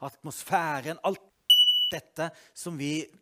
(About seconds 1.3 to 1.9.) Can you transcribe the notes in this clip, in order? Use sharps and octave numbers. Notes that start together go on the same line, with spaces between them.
F#7